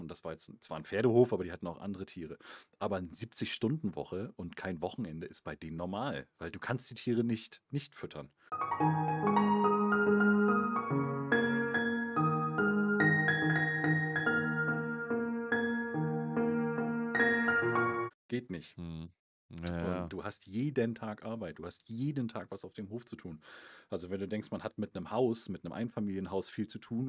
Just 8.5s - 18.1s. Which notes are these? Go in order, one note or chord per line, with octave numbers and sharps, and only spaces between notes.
D#6
C#6
A#5
D#3 G#5
G#5
G#3 C#6
A#5
G#3 D#6
F6
G#3
F6
A#3 D#6
C#6
C#3
A#3 G#6
A#3 G#6
D#3 D#6
G#3 F6
D#3 A#6
G#6
D#3
G#6
A#6
D#3 A#6
G#6
A#3 F6
A#3
A#3
A#3 G#6
D#3
A#3
A#3
A#6
A#3 G#6
F6
A#2
C#6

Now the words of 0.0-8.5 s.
Und das war jetzt zwar ein Pferdehof, aber die hatten auch andere Tiere. Aber eine 70-Stunden-Woche und kein Wochenende ist bei denen normal, weil du kannst die Tiere nicht, nicht füttern.